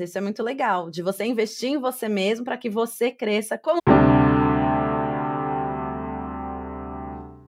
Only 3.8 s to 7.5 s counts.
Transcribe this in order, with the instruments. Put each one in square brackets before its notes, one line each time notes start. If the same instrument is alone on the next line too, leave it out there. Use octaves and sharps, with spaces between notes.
[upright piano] D2 C3 G3 D4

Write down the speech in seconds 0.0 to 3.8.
Isso é muito legal, de você investir em você mesmo para que você cresça com